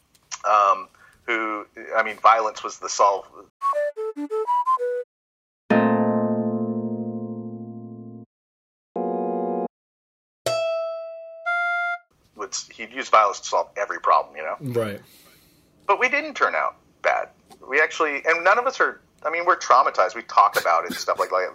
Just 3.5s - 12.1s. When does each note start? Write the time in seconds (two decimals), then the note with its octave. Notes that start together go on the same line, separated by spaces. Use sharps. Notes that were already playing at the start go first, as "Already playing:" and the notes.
3.62 C#6
3.74 D5
3.97 A4
4.16 D4
4.30 A4
4.47 B5
4.66 C6
4.79 B4
5.70 A#2 A3 C4 A4 A#4 D#5
8.96 F#3 A#3 B3 F4 G#4
10.46 E5
11.46 F5